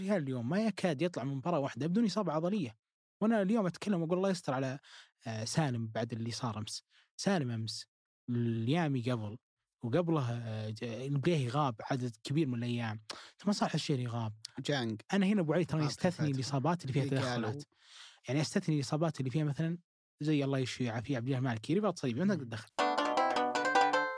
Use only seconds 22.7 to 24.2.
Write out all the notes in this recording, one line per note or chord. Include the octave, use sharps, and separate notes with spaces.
A3 B3 D4
D4 F4
B2
C4 E4
B2
B3 D4
D3 B4
C5
G4 B4
D3
A4 C5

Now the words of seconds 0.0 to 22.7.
الهلال اليوم ما يكاد يطلع من مباراة واحدة بدون إصابة عضلية. وأنا اليوم أتكلم وأقول الله يستر على آه، سالم بعد اللي صار أمس. سالم أمس اليامي قبل وقبله آه، البليهي غاب عدد كبير من الأيام. ثم صالح الشيري غاب جانج. أنا هنا ابو علي ترى يستثني فترة. الإصابات اللي فيها. تدخلات. يعني أستثني الإصابات اللي فيها مثلا زي الله يشفي يعافيه عبد الله المالكي رباط صليبي ما تقدر تدخل